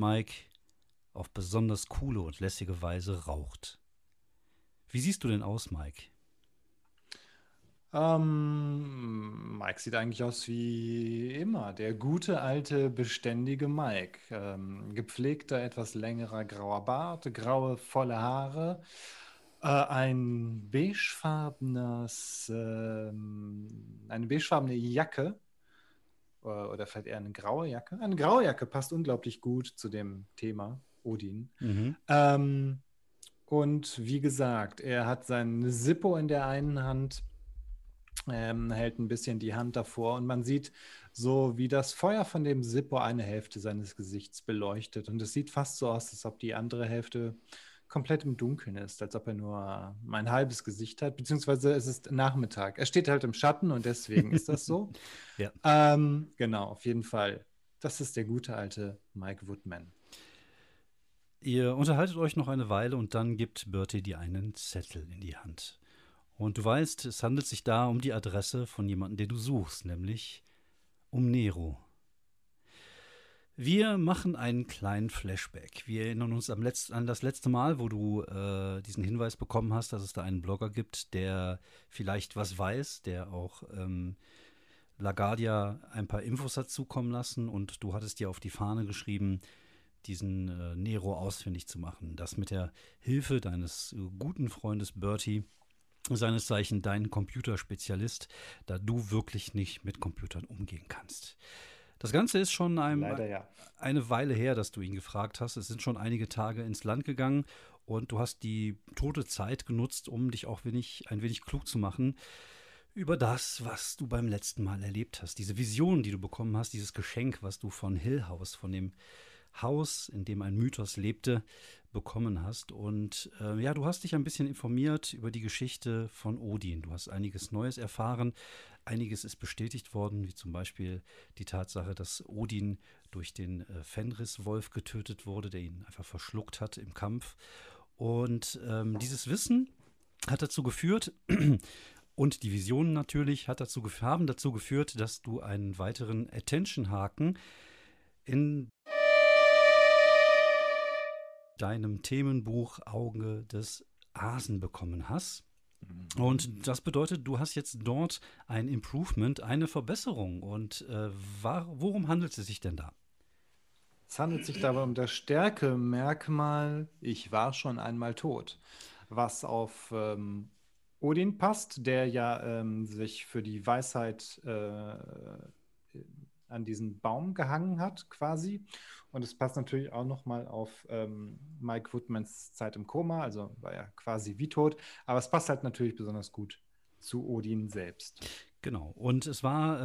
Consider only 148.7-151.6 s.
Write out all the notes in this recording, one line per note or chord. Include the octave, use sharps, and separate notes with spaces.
D5 D#5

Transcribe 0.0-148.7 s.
Mike auf besonders coole und lässige Weise raucht. Wie siehst du denn aus, Mike? Ähm, Mike sieht eigentlich aus wie immer. Der gute, alte, beständige Mike. Ähm, gepflegter, etwas längerer grauer Bart, graue, volle Haare, äh, ein beigefarbenes, ähm, eine beigefarbene Jacke. Oder, oder vielleicht eher eine graue Jacke. Eine graue Jacke passt unglaublich gut zu dem Thema Odin. Mhm. Ähm, und wie gesagt, er hat sein Sippo in der einen Hand, ähm, hält ein bisschen die Hand davor und man sieht so, wie das Feuer von dem Sippo eine Hälfte seines Gesichts beleuchtet. Und es sieht fast so aus, als ob die andere Hälfte komplett im Dunkeln ist, als ob er nur ein halbes Gesicht hat, beziehungsweise es ist Nachmittag. Er steht halt im Schatten und deswegen ist das so. Ja. Ähm, genau, auf jeden Fall. Das ist der gute alte Mike Woodman. Ihr unterhaltet euch noch eine Weile und dann gibt Bertie dir einen Zettel in die Hand. Und du weißt, es handelt sich da um die Adresse von jemandem, den du suchst, nämlich um Nero. Wir machen einen kleinen Flashback. Wir erinnern uns Letz an das letzte Mal, wo du äh, diesen Hinweis bekommen hast, dass es da einen Blogger gibt, der vielleicht was weiß, der auch ähm, LaGuardia ein paar Infos hat zukommen lassen und du hattest dir auf die Fahne geschrieben, diesen äh, Nero ausfindig zu machen. Das mit der Hilfe deines äh, guten Freundes Bertie, seines Zeichen dein Computerspezialist, da du wirklich nicht mit Computern umgehen kannst. Das Ganze ist schon einem, ja. eine Weile her, dass du ihn gefragt hast. Es sind schon einige Tage ins Land gegangen und du hast die tote Zeit genutzt, um dich auch wenig, ein wenig klug zu machen über das, was du beim letzten Mal erlebt hast. Diese Vision, die du bekommen hast, dieses Geschenk, was du von Hill House, von dem Haus, in dem ein Mythos lebte, bekommen hast. Und äh, ja, du hast dich ein bisschen informiert über die Geschichte von Odin. Du hast einiges Neues erfahren. Einiges ist bestätigt worden, wie zum Beispiel die Tatsache, dass Odin durch den äh, Fenris-Wolf getötet wurde, der ihn einfach verschluckt hat im Kampf. Und ähm, dieses Wissen hat dazu geführt, und die Visionen natürlich hat dazu, haben dazu geführt, dass du einen weiteren Attention-Haken in